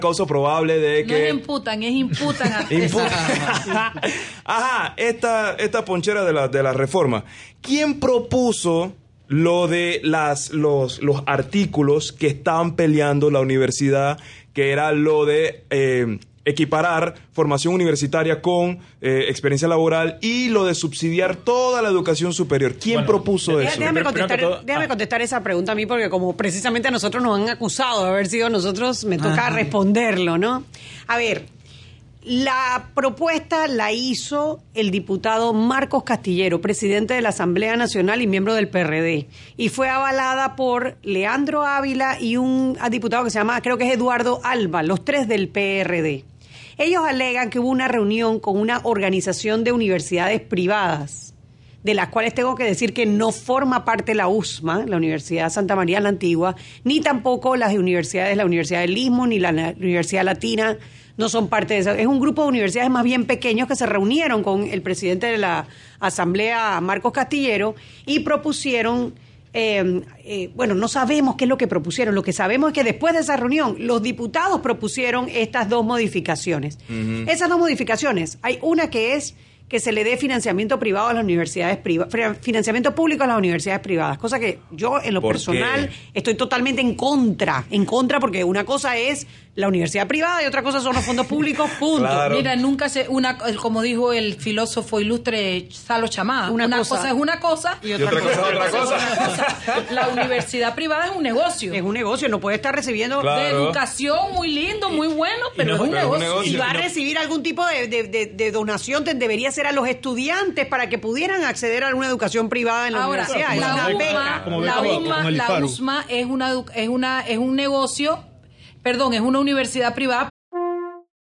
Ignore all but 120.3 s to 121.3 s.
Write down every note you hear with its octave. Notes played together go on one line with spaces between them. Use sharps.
F4